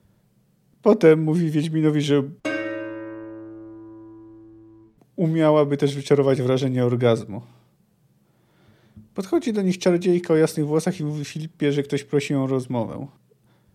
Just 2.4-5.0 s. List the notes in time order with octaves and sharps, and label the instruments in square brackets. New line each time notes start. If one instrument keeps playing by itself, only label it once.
[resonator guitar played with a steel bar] A2 D#4 C#5